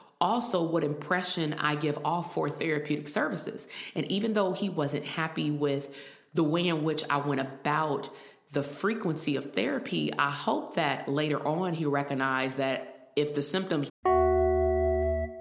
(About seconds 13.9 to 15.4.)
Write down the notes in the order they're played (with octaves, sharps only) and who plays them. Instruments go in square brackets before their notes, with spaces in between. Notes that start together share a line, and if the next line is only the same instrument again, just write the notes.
[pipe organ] D#2 E5 [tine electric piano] F#4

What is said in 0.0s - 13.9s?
also what impression I give off for therapeutic services. And even though he wasn't happy with the way in which I went about the frequency of therapy, I hope that later on he recognized that if the symptoms